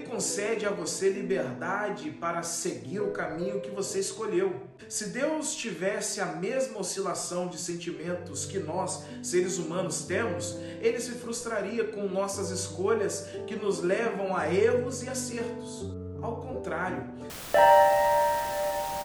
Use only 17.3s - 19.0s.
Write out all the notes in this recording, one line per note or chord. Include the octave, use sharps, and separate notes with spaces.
D5 E5 G5 A#5